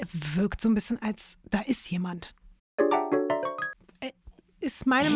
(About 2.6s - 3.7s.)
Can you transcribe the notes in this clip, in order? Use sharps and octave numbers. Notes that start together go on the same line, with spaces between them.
D4 F4 G4 G#4 C#5 D5
E5 F#5 G5 A5 A#5 D6
D4 F#4 A4 C#5
D5 E5 A#5 C6
C5 C#6
D#6 G#6